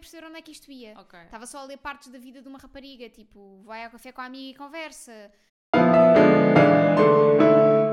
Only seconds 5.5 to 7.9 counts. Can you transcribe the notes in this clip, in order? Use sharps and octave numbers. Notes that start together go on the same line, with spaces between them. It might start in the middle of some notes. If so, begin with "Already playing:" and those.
F3 B3 E4 F5
E5
D3 F3 G#3 B3 D4
E3 G#3 D4 F5
D3 A3 D4 C6
D3 A3 E4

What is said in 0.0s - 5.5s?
a perceber onde é que isto ia. Ok. Estava só a ler partes da vida de uma rapariga, tipo, vai ao café com a amiga e conversa,